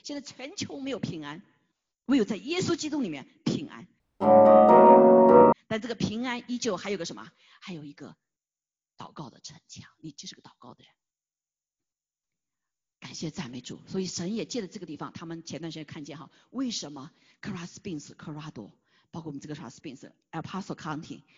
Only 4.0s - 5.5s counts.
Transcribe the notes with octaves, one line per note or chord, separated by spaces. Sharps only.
A2 D3 G3 G#3
G4 C#5 D#5 F#5
E3 F#3 A#3 C4
C#3
G2 D#3 G4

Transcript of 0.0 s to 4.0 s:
现在全球没有平安，唯有在耶稣基督里面平安。